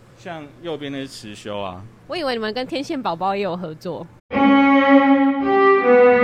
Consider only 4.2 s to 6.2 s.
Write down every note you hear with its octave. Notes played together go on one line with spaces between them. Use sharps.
C#4
G4
B3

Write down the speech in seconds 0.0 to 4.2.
像右边那是慈修啊，我以为你们跟天线宝宝也有合作。